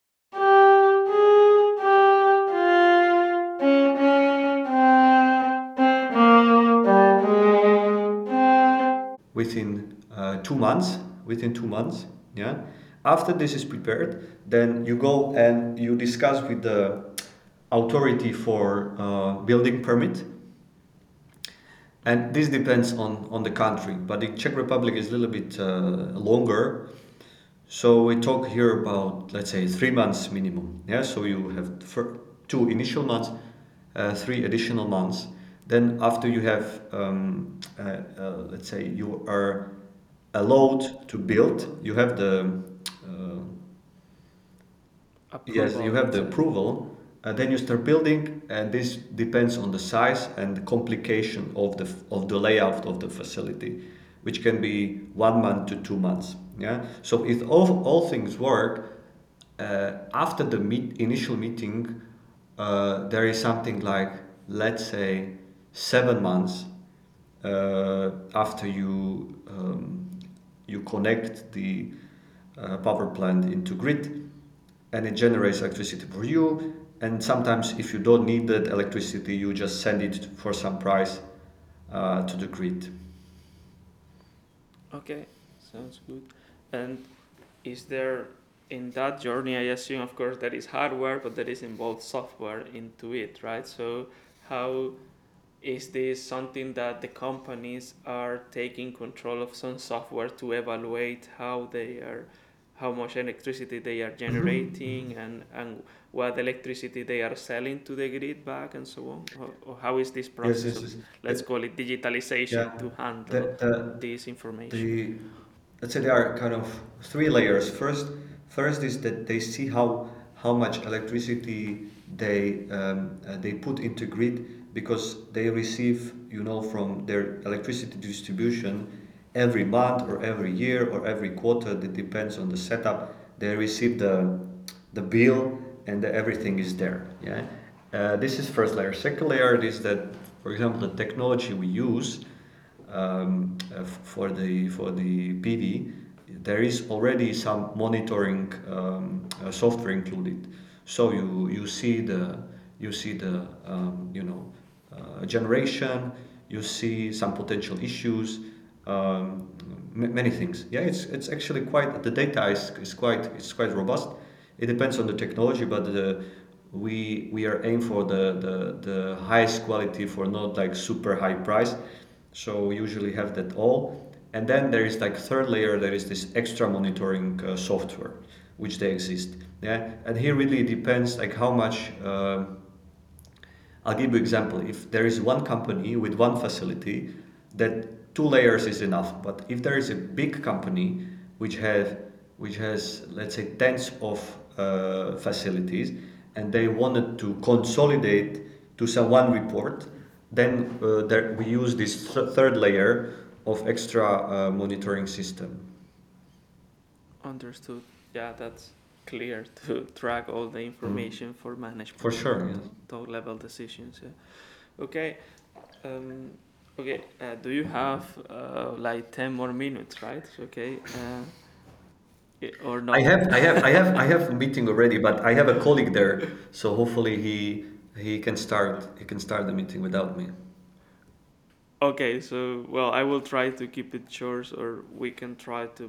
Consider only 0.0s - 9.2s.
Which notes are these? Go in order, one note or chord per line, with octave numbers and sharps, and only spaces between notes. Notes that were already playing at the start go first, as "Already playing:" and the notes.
G4
G#4
G4
F4
C#4
C#4
C4
C4
A#3
G3
G#3
C4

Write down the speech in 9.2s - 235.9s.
within uh, two months. Within two months, yeah. After this is prepared, then you go and you discuss with the authority for uh, building permit. And this depends on, on the country, but the Czech Republic is a little bit uh, longer. So we talk here about, let's say, three months minimum. Yeah, so you have two initial months, uh, three additional months. Then after you have, um, uh, uh, let's say, you are allowed to build, you have the yes, you have the approval. Uh, then you start building, and this depends on the size and the complication of the of the layout of the facility, which can be one month to two months. Yeah. So if all, all things work, uh, after the meet, initial meeting, uh, there is something like let's say seven months uh, after you um, you connect the uh, power plant into grid and it generates electricity for you. And sometimes, if you don't need that electricity, you just send it for some price uh, to the grid. Okay, sounds good. And is there in that journey? I assume, of course, there is hardware, but there is involved software into it, right? So, how is this something that the companies are taking control of some software to evaluate how they are? how much electricity they are generating mm-hmm. and, and what electricity they are selling to the grid back and so on? Or, or how is this process, yes, yes, yes. let's call it digitalization, yeah, to handle the, the, this information? Let's say there are kind of three layers. First, first is that they see how, how much electricity they, um, uh, they put into grid because they receive, you know, from their electricity distribution every month or every year or every quarter It depends on the setup. They receive the the bill and the, everything is there yeah? Uh, this is first layer. Second layer is that for example the technology we use um, uh, for the for the PV there is already some monitoring um, uh, software included. So you you see the you see the um, you know generation you see some potential issues um, many things. Yeah, it's it's actually quite the data is, is quite it's quite robust. It depends on the technology, but the, we we are aim for the, the the highest quality for not like super high price. So we usually have that all. And then there is like third layer. There is this extra monitoring uh, software, which they exist. Yeah, and here really depends like how much. Uh, I'll give you an example. If there is one company with one facility that two layers is enough. But if there is a big company which has which has let's say tens of uh, facilities and they wanted to consolidate to some one report, then uh, there, we use this th- third layer of extra uh, monitoring system. Understood. Yeah, that's clear to track all the information mm. for management. For sure, yes. Top level decisions. Yeah. Okay. Um, Okay, uh, do you have uh, like 10 more minutes, right? Okay. Uh, or not? I have, I have, I have, I have a meeting already, but I have a colleague there, so hopefully he he can start he can start the meeting without me. Okay, so well, I will try to keep it short, or we can try to